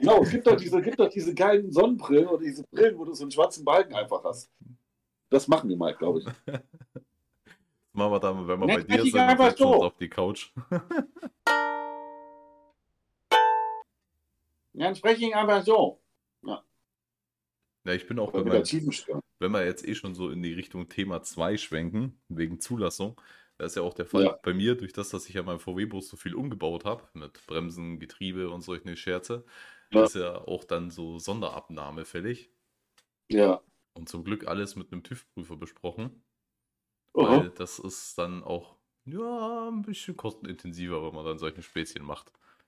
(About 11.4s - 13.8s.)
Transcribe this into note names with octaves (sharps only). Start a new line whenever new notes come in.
D4 A#4
A4 B4 G5 A5